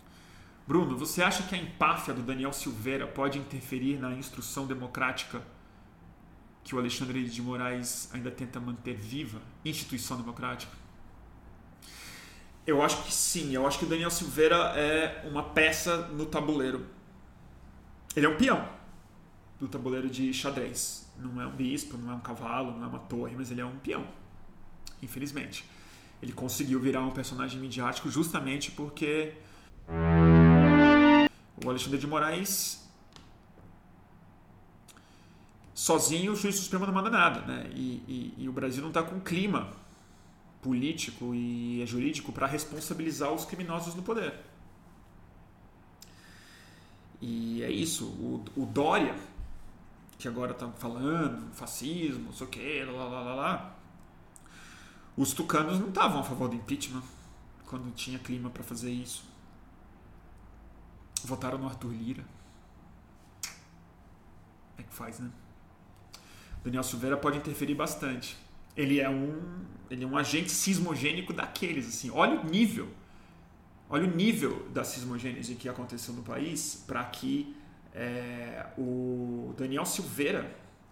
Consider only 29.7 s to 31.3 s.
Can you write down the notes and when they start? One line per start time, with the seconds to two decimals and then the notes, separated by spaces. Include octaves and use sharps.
29.87 E2
30.52 D4
30.96 A#5